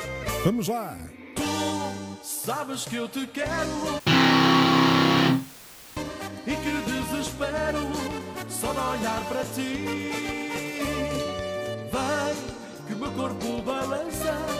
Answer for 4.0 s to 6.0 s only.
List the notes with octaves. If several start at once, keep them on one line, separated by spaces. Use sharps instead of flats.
C3 E3